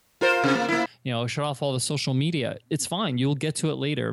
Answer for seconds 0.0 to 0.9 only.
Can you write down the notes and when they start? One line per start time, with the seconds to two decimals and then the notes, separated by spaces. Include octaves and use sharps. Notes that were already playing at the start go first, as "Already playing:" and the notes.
0.21 F4 A#4 C5
0.44 C3
0.55 A#3
0.68 A#3 E4